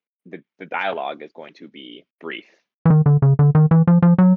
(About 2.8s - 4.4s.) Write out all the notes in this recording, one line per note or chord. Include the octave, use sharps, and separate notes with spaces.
E3
D#3
D3
C#3
D3
D#3
E3
F3
F3
F#3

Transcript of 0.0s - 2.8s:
the, the dialogue is going to be brief